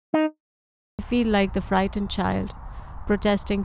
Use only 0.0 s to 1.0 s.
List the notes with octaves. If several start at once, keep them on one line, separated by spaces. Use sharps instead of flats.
D#4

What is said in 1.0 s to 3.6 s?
feel like the frightened child protesting